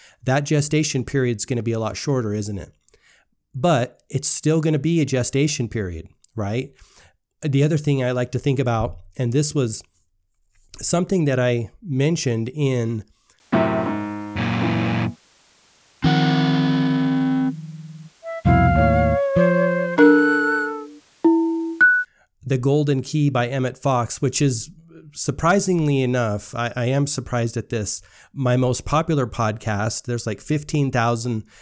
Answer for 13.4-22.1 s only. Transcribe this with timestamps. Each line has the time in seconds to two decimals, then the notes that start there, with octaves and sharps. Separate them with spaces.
13.52 F#2 A2 C3
13.86 G#2
14.36 F#2 A#2
14.62 E3
16.04 D#3 F3 C4 A#4 F#5
18.24 E5
18.46 C2 F2 B2 E4 F5
18.75 D#2 A2 C#5
19.36 F3 C5
19.98 D4 A4 A#4 F#6
21.24 E4
21.81 F#6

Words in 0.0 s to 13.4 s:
that gestation period is going to be a lot shorter, isn't it? But it's still going to be a gestation period, right? The other thing I like to think about, and this was something that I mentioned in